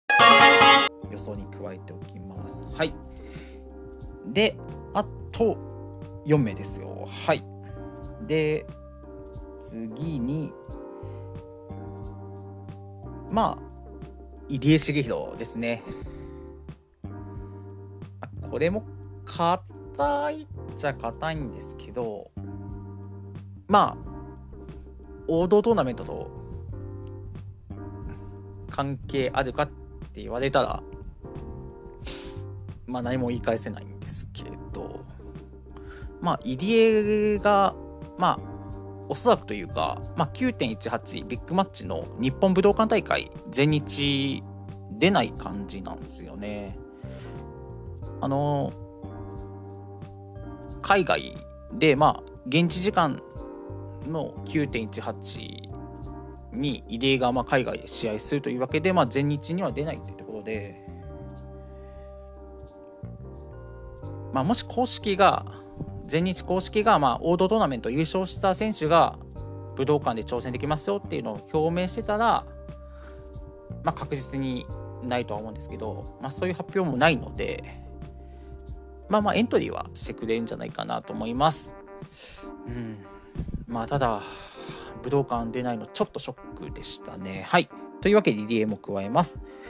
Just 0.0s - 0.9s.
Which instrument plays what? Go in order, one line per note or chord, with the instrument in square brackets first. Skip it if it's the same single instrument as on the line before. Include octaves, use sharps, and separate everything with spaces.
[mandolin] G#5
[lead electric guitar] A#3 [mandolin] C#5 F5
[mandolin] G#4
[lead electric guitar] C#4 [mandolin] F4 A#4
[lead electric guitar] C#4 [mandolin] G#4 C#5